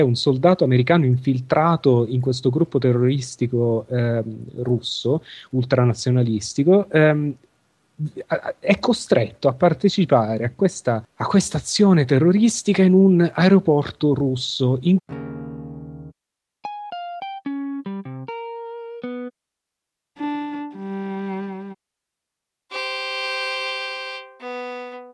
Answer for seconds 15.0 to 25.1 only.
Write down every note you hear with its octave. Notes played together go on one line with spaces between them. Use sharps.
D#2 C#3 A#3
G#5
F5
G5
C#4
G3
C3
A#4
B3
D4
G3
G4 C5
B3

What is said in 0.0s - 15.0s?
è un soldato americano infiltrato in questo gruppo terroristico ehm, russo, ultranazionalistico, ehm, è costretto a partecipare a questa, a questa azione terroristica in un aeroporto russo in